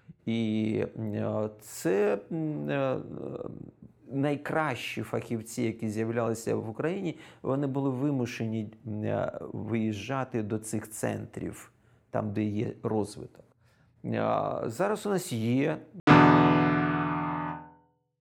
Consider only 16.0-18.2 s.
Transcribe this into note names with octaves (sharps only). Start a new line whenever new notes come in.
E2 B2 D3